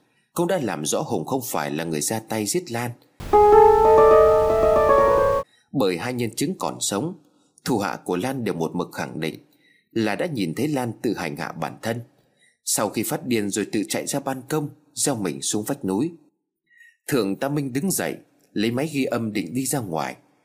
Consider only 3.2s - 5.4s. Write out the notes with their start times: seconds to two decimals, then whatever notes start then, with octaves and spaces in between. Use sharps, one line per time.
3.33 G#4
3.52 A4
3.85 D#5
3.98 D5
4.11 D#5
4.50 E5
4.63 D#5
4.76 D5
4.89 C#5
4.98 A#4
5.08 B4
5.18 C5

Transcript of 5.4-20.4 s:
Bởi hai nhân chứng còn sống. Thủ hạ của Lan đều một mực khẳng định Là đã nhìn thấy Lan tự hành hạ bản thân. Sau khi phát điên rồi tự chạy ra ban công, Gieo mình xuống vách núi. Thượng tá Minh đứng dậy, Lấy máy ghi âm định đi ra ngoài.